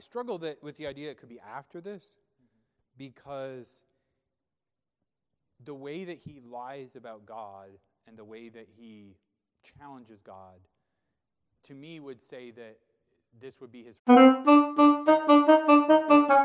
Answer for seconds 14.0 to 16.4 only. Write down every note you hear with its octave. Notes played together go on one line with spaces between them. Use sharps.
B3
C4
D4
D4
D#4
D4
D#4
D4
D#4
D4
C#4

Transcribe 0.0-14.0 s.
struggle that with the idea it could be after this because the way that he lies about God and the way that he challenges God, to me, would say that this would be his